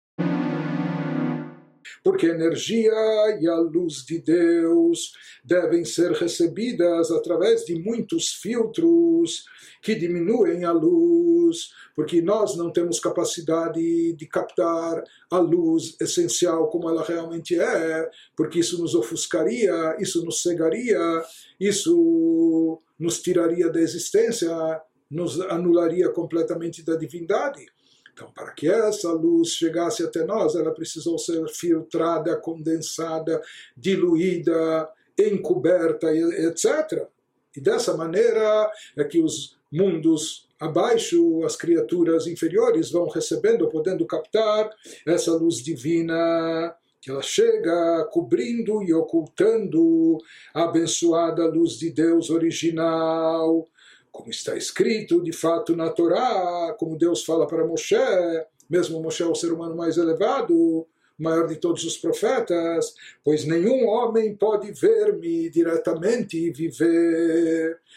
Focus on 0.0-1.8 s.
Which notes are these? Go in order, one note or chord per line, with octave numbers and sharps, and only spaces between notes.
D#3 F3 B3 C#4 D4